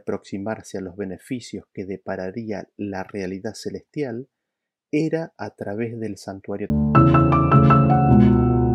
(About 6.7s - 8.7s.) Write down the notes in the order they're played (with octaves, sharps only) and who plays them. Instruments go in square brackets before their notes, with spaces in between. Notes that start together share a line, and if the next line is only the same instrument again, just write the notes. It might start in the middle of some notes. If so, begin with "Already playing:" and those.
Already playing: [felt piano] D2 D3
E2 C#3 E3 E6
E6
D6
D2 C#3 E3 E6
E6
F#5
C#2 B2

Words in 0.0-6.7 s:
aproximarse a los beneficios que depararía la realidad celestial era a través del santuario